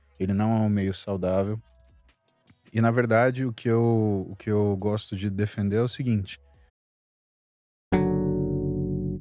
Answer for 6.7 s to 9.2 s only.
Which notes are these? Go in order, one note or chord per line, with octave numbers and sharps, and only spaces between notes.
F#1 D3 F#3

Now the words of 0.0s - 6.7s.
ele não é um meio saudável. E na verdade, o que eu, o que eu gosto de defender é o seguinte: